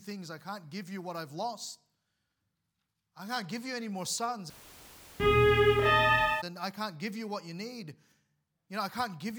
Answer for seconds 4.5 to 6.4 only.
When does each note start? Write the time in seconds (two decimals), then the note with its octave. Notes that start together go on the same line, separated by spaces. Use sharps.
5.20 D#1 B2 G#4
5.83 D#5 A5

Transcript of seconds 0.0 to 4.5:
things I can't give you what I've lost. I can't give you any more sons,